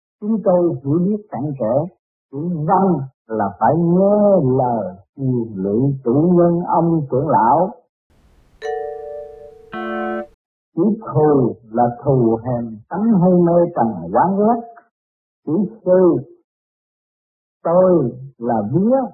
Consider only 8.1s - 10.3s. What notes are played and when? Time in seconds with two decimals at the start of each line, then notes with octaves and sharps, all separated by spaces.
8.62 A4 A#4 D5 F#5
9.73 A3 F4 D5 F#5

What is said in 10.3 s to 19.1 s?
chỉ thù là thù hèn tánh hay mê trần quán ghét chỉ sư tôi là vía